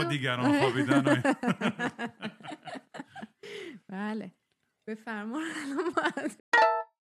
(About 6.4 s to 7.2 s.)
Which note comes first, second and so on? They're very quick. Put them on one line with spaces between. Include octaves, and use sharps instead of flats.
A#4 A5 E5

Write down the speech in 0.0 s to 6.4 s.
دیگران خوابیدن بله. بفرما